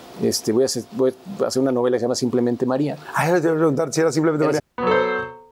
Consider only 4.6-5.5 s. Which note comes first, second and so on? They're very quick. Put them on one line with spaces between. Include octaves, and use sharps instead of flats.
B3 F#3 A4 C5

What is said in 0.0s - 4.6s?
este, voy, a hacer, voy a hacer una novela que se llama Simplemente María. Ah, te iba a preguntar si era simplemente Era María.